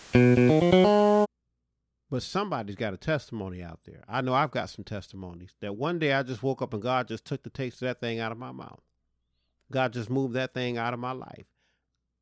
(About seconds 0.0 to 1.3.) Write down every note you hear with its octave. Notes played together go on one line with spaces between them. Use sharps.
B2
B2
D#3
F3
F#3
G#3